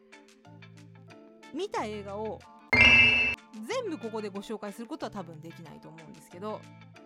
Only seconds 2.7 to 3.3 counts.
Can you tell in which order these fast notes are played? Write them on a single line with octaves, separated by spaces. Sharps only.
C7 D7 E7 F7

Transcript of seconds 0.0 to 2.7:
見た映画を